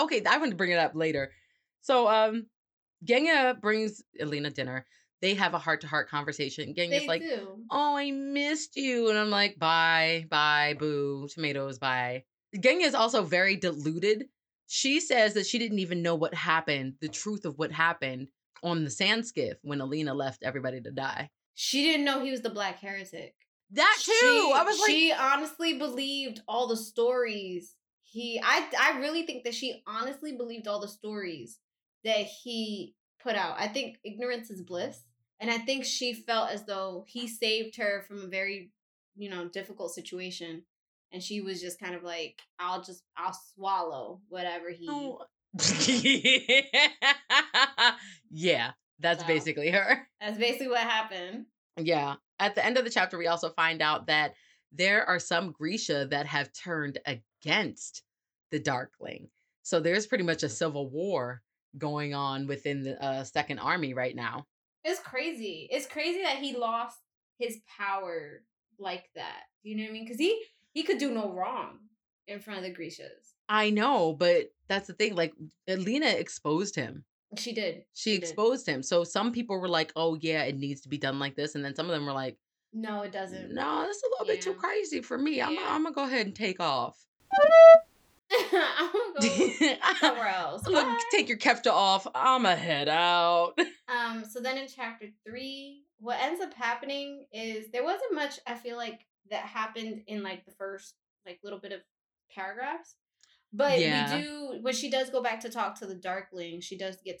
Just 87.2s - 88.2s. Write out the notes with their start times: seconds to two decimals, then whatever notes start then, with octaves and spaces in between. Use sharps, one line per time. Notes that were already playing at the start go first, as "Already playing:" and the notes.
87.33 G5
87.39 D5
87.44 D#5
87.49 E5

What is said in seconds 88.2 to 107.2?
I'm gonna go somewhere else. Look, Bye. take your kefta off. I'ma head out. Um. So then in chapter three, what ends up happening is there wasn't much. I feel like that happened in like the first like little bit of paragraphs, but Yeah. we do when she does go back to talk to the Darkling, she does get